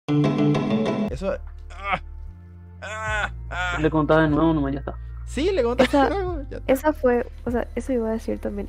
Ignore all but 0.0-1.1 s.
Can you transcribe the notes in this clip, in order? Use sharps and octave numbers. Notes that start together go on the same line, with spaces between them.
D3
G#3 B3 E4
D3
G#3 B3 E4
A2
G#3 B3 E4